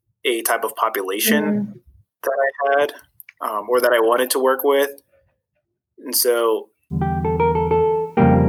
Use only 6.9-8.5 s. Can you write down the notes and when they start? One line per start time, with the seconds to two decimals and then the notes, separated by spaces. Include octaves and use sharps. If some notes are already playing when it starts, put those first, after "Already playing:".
Already playing: E2 D3 G3
7.01 G4
7.25 A4
7.40 A#4
7.55 A4
7.71 A4
8.17 F2 C#3 G3 A#3 G4